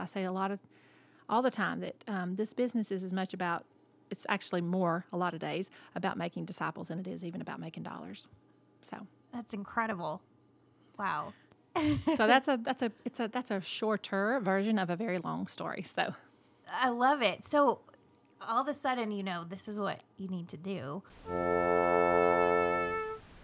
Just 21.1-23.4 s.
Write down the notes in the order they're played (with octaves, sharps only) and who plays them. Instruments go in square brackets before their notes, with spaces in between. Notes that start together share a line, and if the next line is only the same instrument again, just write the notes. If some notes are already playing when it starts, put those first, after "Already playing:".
[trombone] F2 [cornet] A4